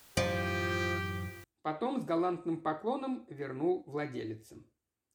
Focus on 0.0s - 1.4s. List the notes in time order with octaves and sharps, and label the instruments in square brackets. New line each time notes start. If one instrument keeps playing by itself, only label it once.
[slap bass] F#2 A2 E3 [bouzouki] F3 [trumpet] G4